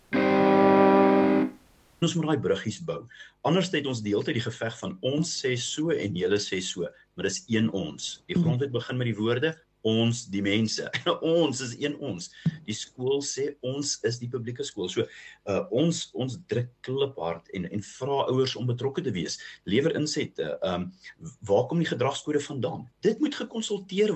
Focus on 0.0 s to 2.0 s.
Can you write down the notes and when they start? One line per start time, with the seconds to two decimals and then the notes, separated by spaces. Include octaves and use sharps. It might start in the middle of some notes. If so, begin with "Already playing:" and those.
0.14 G3 C4 D#4 C5